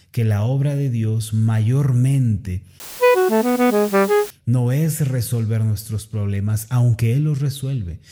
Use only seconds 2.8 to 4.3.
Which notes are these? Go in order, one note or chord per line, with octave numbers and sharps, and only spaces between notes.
B4
F#4
A3
B3
B3
G#3
G3
G#4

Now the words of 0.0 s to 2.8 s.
Que la obra de Dios mayormente